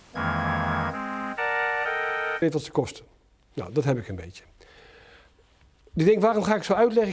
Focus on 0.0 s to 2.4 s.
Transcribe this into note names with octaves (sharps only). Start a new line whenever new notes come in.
F2 D#3 E3 G#3 A#3 G#6
G#3 C4
A#4 D5 F#5 A5 A#5
A4 A#4 D#5 F#5 G5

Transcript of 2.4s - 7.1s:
weet wat ze kosten. Nou, dat heb ik een beetje. Die denkt, waarom ga ik zo uitleggen?